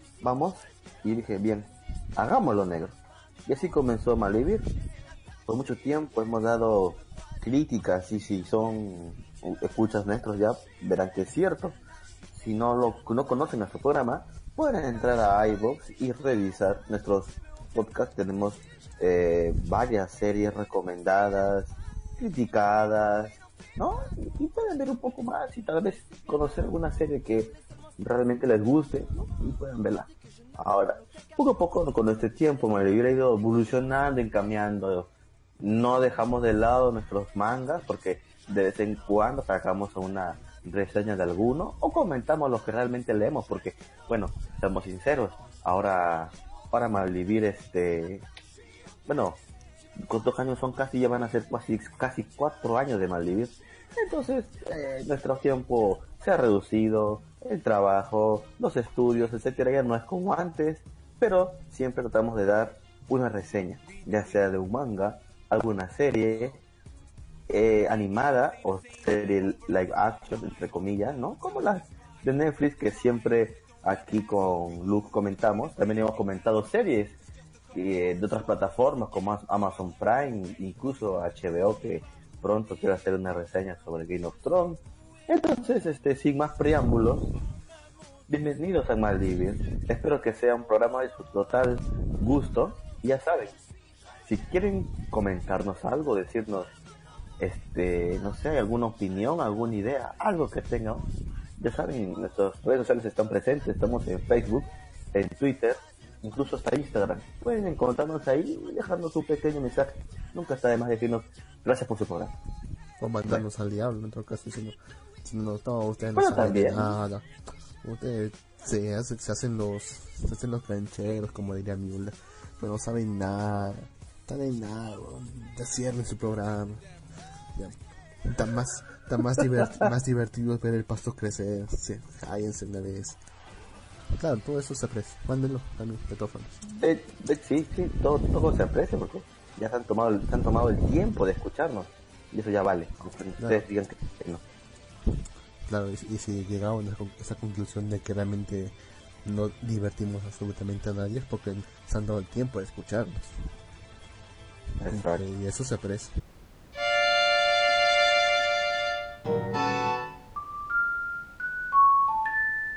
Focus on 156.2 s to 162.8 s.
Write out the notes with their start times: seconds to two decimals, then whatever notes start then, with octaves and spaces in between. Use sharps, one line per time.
156.77 D5 F5
159.25 G2 A#2 D#3 F#3 G3 A#4
159.54 C#4 F#4 A4 B4 A5
160.36 D6
160.70 F6
161.40 F#6
161.72 C#6
162.08 A5
162.26 A6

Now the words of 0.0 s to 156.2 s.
vamos, y dije, bien, hagámoslo negro. Y así comenzó Malvivir. Por mucho tiempo hemos dado críticas y si son escuchas nuestros ya verán que es cierto. Si no lo no conocen nuestro programa, pueden entrar a iVoox y revisar nuestros podcasts. Tenemos eh, varias series recomendadas, criticadas, ¿no? Y pueden ver un poco más y tal vez conocer alguna serie que realmente les guste, ¿no? Y pueden verla. Ahora, poco a poco con este tiempo, me hubiera ido evolucionando, encambiando. No dejamos de lado nuestros mangas porque de vez en cuando sacamos una reseña de alguno o comentamos lo que realmente leemos porque, bueno, seamos sinceros, ahora para malvivir este, bueno, ¿cuántos años son casi? Ya van a ser casi, casi cuatro años de malvivir. Entonces, eh, nuestro tiempo se ha reducido, el trabajo, los estudios, etcétera, ya no es como antes, pero siempre tratamos de dar una reseña, ya sea de un manga, alguna serie eh, animada o serie live action, entre comillas, ¿no? Como las de Netflix que siempre aquí con Luke comentamos, también hemos comentado series eh, de otras plataformas como Amazon Prime, incluso HBO que pronto quiero hacer una reseña sobre Game of Thrones. Entonces, este, sin más preámbulos, bienvenidos a Maldivir. Espero que sea un programa de su total gusto. Ya saben, si quieren comentarnos algo, decirnos, este, no sé, alguna opinión, alguna idea, algo que tengan, ya saben, nuestras redes sociales están presentes, estamos en Facebook, en Twitter, incluso hasta Instagram. Pueden encontrarnos ahí y dejarnos un pequeño mensaje. Nunca está de más decirnos gracias por su programa. O mandarnos al diablo, en todo caso, diciendo, si no, no, ustedes no Bueno, saben también. nada. Ustedes se, hace- se hacen los, se hacen los cancheros, como diría Miula, pero no saben nada. Están en nada, cierren su programa. Ya. Tan más, tan más, divert- más divertido es ver el pasto crecer. Sí, cállense una vez. Claro, todo eso se aprecia. Mándenlo también, petófonos. Eh, eh, sí, sí, todo, todo se aprecia porque ya se han tomado, el- se han tomado el tiempo de escucharnos. Y eso ya vale. Aunque Ustedes digan que no. Claro, y, y si llegamos a esa conclusión de que realmente no divertimos absolutamente a nadie es porque se han dado el tiempo de escucharnos. Exacto, Y eso se aprecia.